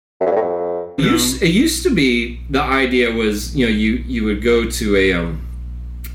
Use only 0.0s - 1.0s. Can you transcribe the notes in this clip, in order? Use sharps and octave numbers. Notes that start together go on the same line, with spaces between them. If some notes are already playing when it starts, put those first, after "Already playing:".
F#2
F2
G2
A2
F2